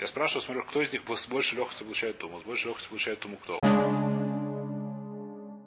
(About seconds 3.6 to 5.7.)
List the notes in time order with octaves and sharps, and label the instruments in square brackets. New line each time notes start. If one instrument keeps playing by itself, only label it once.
[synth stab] C#3 G#3 D4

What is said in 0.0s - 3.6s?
Я спрашиваю, смотрю, кто из них с большей легкостью получает туму. С большей легкостью получает туму кто?